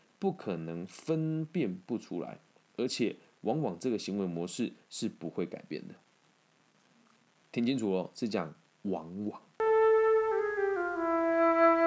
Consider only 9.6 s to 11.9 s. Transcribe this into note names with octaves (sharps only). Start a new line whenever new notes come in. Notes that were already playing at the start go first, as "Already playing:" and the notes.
Already playing: A4
G4
G#4
G4
F4
E4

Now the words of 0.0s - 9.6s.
不可能分辨不出来，而且往往这个行为模式是不会改变的。听清楚哦，是讲往往